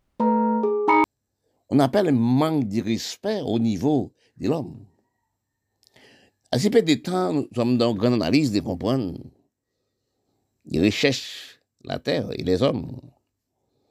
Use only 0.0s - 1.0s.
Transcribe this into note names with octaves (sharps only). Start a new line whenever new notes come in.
A3 B4 A#5
G#4
D#4 G#5 A#5 B5 D#6 C#7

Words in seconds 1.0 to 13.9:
On appelle un manque de respect au niveau de l'homme. À ce peu de temps, nous sommes dans une grande analyse de comprendre les richesses, la terre et les hommes.